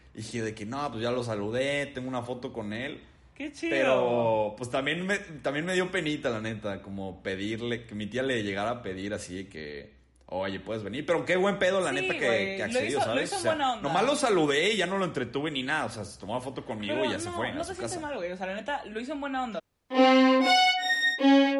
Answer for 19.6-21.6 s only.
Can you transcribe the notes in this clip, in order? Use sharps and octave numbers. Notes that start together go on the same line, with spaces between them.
C4
F#5
A#6
C#4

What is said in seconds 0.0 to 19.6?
y dije de que no, pues ya lo saludé, tengo una foto con él. Qué chido. Pero pues también me, también me dio penita, la neta, como pedirle, que mi tía le llegara a pedir así de que, oye, puedes venir. Pero qué buen pedo, la Sí, neta, que, que lo accedió, hizo- lo ¿sabes? hizo O sea, buena onda. Nomás lo saludé y ya no lo entretuve ni nada. O sea, se tomó una foto conmigo Pero y ya se no, fue No se siente mal, güey. O sea, la neta, lo hizo en buena onda.